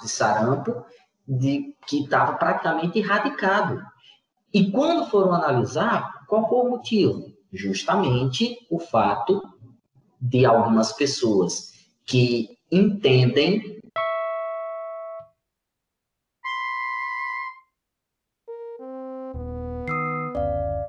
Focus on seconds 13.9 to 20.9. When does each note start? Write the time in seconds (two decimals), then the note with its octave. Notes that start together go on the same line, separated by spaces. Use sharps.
13.96 E5 C#6
16.44 B5 C6
18.48 A#4
18.80 C4
19.34 D#1 B3
19.88 D#3 D#6 E6 C7
20.35 F#1 D2 C#4 D5 F5